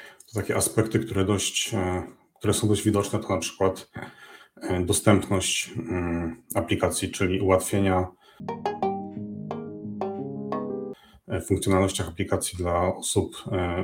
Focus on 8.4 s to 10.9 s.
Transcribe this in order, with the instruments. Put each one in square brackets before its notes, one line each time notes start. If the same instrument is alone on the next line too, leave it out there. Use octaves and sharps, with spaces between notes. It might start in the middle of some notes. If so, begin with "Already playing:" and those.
Already playing: [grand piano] G2 A#2 D#3 D#4
[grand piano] A#3 [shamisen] A#4
[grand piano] D#4 [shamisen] G#4
[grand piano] G2 [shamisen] G4
[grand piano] D#4
G#2
D#3
[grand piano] G#3 [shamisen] A#3
[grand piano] D#4
G#2
[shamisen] G3 [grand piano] G4
[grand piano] C#3
G#3
[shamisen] D#3 [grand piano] B3
[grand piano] G4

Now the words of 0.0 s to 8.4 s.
to takie aspekty, które dość, które są dość widoczne, to na przykład dostępność mm, aplikacji, czyli ułatwienia